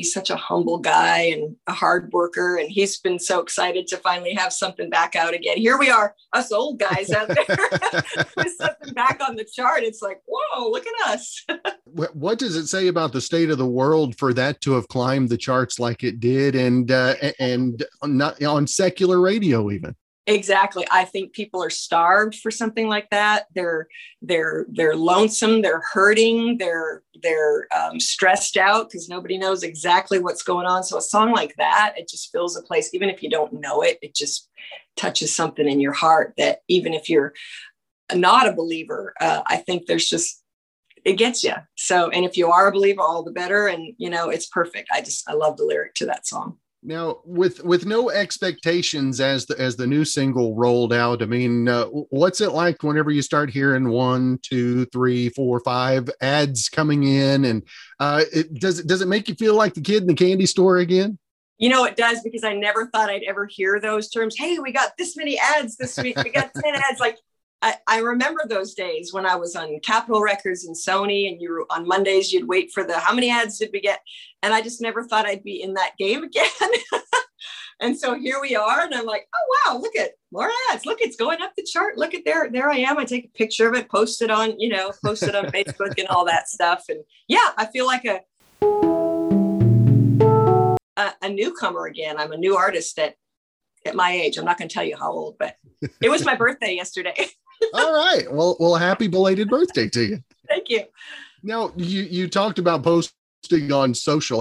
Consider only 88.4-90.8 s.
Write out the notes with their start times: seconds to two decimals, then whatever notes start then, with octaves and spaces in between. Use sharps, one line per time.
88.62 G#4
88.83 E4
89.31 G3
89.60 A#2
89.87 C#3
90.20 A4
90.47 F#4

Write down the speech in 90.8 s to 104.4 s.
a, a newcomer again. I'm a new artist at at my age. I'm not going to tell you how old, but it was my birthday yesterday. All right. Well, well, happy belated birthday to you. Thank you. Now, you you talked about posting on social.